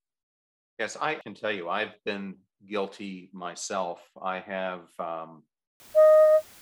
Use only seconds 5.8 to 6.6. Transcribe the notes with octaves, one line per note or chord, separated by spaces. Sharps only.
D#5